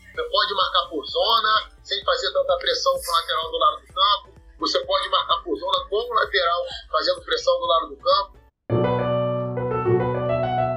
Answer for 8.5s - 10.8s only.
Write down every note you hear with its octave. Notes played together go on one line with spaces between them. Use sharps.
B2 F#3 A3 D5
B4
D5
B4
A4
B2 F#3 A3 F#4
B4
D5
E5
F#5
E5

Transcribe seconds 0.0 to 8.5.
Você pode marcar por zona, sem fazer tanta pressão com o lateral do lado do campo você pode marcar por zona como lateral, fazendo pressão do lado do campo.